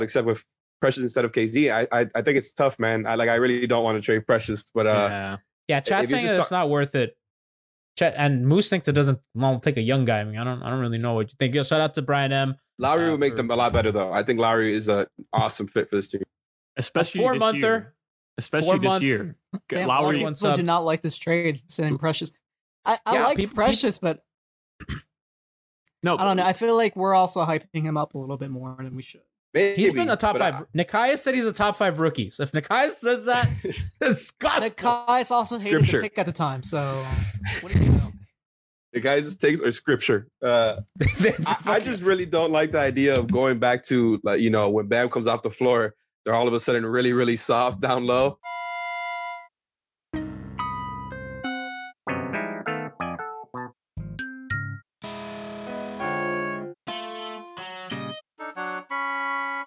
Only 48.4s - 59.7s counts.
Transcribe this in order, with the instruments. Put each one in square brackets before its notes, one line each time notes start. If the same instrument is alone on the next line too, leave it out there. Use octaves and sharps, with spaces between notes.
[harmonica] F5 B5
[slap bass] C2 F#2 A2 [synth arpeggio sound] D#4 D#5
[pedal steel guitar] B5 D#6 [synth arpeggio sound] C#7
[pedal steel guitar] C5
[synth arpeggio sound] C4 [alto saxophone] F#5
[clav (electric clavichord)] G1 F#2 C3 B3 C#5 D#5
F3 G3 G#3 D#4 E4
D#3 A3 B3 A4 E5 F5
F2 D5 D#5 G#5
A4 F#5
B2 A5
[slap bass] G#1 F3
[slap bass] C4 [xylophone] G6
[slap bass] G#2 C#3 [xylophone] F6 A#6
[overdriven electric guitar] G#3 E4
[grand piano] B3 D#5
[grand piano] D3 G5 [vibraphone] F4 C5 [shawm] C#5
[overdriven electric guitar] A3 [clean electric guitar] F4
[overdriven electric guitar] F#3
[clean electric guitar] A#2 C#3 G3 [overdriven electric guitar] D#5
[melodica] D4 D#4 A4
F#3 D4 C#5 F#5
C#4 B5 C#6